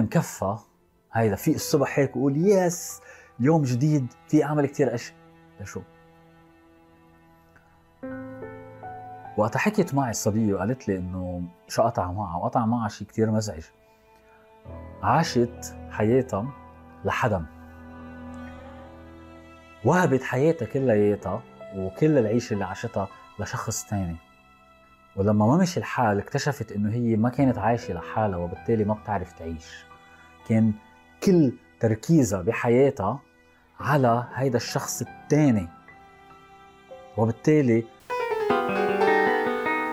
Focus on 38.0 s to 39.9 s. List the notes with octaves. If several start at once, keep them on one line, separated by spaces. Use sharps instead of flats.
B4
A#4
A4
G#4
B3 F4 G4
G3
F#4 G#4
G3
G4 A4
D#4
B3
B3
D#4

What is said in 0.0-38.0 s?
مكفى؟ هيدا في الصبح هيك وقول يس يوم جديد في أعمل كثير اشياء لشو؟ وقت حكيت معي الصبية وقالت لي إنه شو قطع معها؟ وقطع معها شيء كثير مزعج. عاشت حياتها لحدا وهبت حياتها كلياتها وكل العيشة اللي عاشتها لشخص تاني. ولما ما مشي الحال اكتشفت إنه هي ما كانت عايشة لحالها وبالتالي ما بتعرف تعيش. كان كل تركيزها بحياتها على هيدا الشخص الثاني وبالتالي